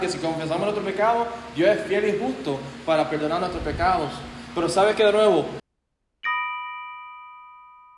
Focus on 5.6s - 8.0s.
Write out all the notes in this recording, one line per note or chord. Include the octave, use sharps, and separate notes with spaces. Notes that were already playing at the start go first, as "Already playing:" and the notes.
B5 D#6 A#6 D7 F#7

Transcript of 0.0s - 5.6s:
Que si confesamos nuestro pecado, Dios es fiel y justo para perdonar nuestros pecados. Pero sabes que de nuevo,